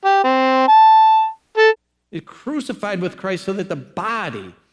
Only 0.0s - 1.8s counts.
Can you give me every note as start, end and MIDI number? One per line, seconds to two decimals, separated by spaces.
0.05 0.22 67
0.24 0.67 60
0.68 1.27 81
1.57 1.69 69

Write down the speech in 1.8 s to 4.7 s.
It's crucified with Christ so that the body